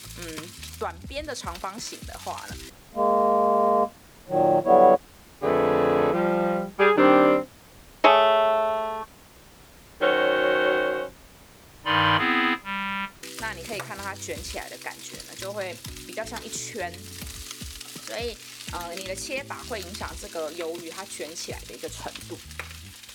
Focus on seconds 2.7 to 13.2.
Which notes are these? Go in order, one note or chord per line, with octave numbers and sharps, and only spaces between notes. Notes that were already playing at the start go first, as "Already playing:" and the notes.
G#3 A#3
A#2 D#3 F#3
D3 F#3 G3 B3 E4 C#5
F2 D3 A3 G#4 B4
F3 G3
G3 G#4
D#3 G3 C4 D4
A3 G#4 C#5
D#3 F#3 C#4 F#4 C5
G2 D#3 D#4 D5 B5 C6
B3 C4 E4 G#4
G3